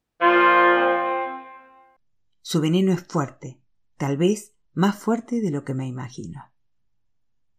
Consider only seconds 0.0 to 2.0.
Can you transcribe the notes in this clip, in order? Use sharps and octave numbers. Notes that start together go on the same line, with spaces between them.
A#2 F3 F4
C4